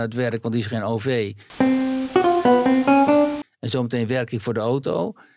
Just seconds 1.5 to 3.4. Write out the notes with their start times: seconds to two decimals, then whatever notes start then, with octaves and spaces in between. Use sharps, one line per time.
1.60 C4
2.16 F#4
2.24 F4
2.45 B3
2.66 C4
2.88 C#4
3.08 D4